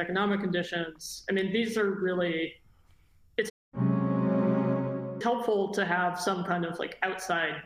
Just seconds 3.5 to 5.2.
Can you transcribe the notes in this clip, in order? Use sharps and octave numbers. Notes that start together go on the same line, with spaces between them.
C3 F#3 G#3 C#4